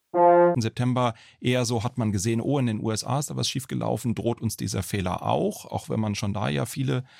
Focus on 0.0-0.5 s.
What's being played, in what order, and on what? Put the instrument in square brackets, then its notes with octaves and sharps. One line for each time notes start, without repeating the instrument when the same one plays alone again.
[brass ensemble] F3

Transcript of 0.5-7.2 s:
September eher so, hat man gesehen, oh, in den USA ist da was schiefgelaufen, droht uns dieser Fehler auch, auch wenn man schon da ja viele